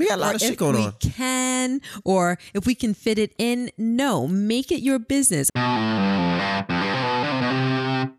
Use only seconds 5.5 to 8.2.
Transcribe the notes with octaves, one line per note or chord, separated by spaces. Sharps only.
B2
A2
G2
F2
G2
F2
G2
C3
B2
D3
C3
B2
C3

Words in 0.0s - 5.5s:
We got a lot of shit if going we on. Can or if we can fit it in. No, make it your business.